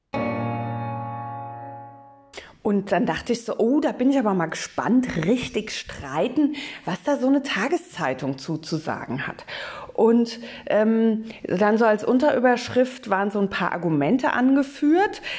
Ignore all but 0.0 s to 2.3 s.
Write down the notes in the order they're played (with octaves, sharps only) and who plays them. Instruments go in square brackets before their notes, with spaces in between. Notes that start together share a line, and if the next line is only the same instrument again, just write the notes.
[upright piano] G2 A#2 D4 [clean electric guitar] C#4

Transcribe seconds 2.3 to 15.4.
Und dann dachte ich so, oh, da bin ich aber mal gespannt, richtig streiten, was da so eine Tageszeitung zuzusagen hat. Und ähm, dann so als Unterüberschrift waren so ein paar Argumente angeführt,